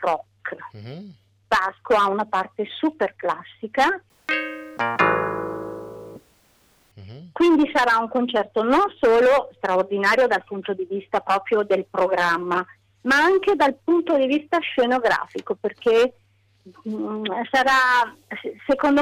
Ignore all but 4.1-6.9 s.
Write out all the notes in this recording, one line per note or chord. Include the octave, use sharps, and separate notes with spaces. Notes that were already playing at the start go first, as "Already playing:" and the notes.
D#4 C5 C#5
A#2 A#3 D5
A1 E3 F#3 G#3 F4